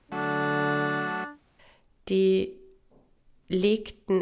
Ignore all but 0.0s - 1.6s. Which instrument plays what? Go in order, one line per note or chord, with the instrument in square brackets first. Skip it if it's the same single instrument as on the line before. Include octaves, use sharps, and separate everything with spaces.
[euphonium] D3 [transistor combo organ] F#3 A3 [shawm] D4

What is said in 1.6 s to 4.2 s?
die legten